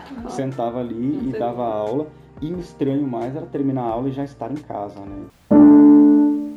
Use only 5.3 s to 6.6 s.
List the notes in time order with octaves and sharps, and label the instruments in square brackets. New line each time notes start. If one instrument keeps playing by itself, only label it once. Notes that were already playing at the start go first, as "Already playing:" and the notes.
[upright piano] A3 D4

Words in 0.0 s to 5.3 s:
É. Sentava ali e dava aula. E o estranho mais era terminar a aula e já estar em casa, né?